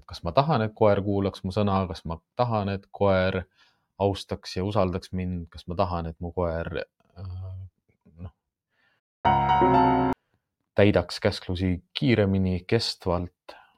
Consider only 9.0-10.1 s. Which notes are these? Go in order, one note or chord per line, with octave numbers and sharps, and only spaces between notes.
C#2 F#5 A#5
F#5 A#5
C3 F#3
F5 A5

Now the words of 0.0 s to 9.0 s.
kas ma tahan, et koer kuulaks mu sõna, kas ma tahan, et koer austaks ja usaldaks mind, kas ma tahan, et mu koer noh,